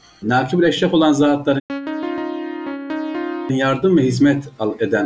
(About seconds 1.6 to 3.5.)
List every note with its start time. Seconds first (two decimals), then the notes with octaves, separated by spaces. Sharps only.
1.70 C#4
1.87 D#4
2.03 F4
2.18 D#4
2.66 C#4
2.90 D#4
3.15 F4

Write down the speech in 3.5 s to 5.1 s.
yardım ve hizmet eden